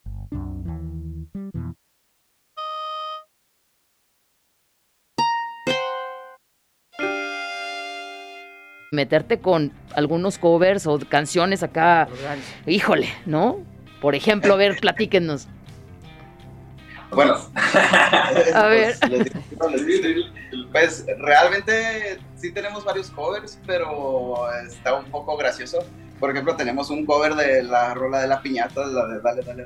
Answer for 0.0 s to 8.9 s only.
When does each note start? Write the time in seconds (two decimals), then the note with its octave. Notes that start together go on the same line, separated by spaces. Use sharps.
0.06 G1
0.32 C2 F#2 C3 D4
0.65 D#2 E3
1.35 G3
1.54 F2 B2 E3
2.57 D#5
5.18 A#5
5.67 C5 F#5 G5 C6
6.99 D4 G4 F5 F6 C7 D#7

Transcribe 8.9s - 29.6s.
meterte con algunos covers o canciones acá, híjole, ¿no? Por ejemplo, a ver, platíquenos. Bueno, a ver. Pues, pues realmente sí tenemos varios covers, pero está un poco gracioso. Por ejemplo, tenemos un cover de la rola de la piñata, la de Dale, Dale,